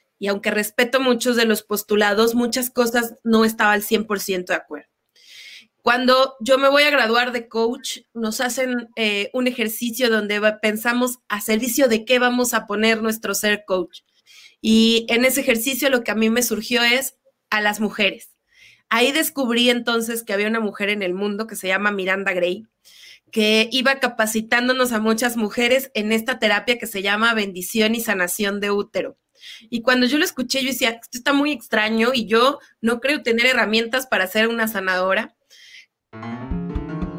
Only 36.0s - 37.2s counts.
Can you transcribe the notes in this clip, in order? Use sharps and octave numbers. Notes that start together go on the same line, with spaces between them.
A2
A#2
B2
C3
C#3 F3
D3
E3
D#3
F3